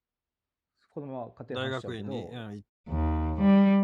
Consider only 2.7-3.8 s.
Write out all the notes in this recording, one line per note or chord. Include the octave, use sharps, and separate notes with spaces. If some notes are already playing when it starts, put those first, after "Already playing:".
D#2
G3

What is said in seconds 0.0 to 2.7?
このまま家庭の話しちゃうけど学院にうん行って。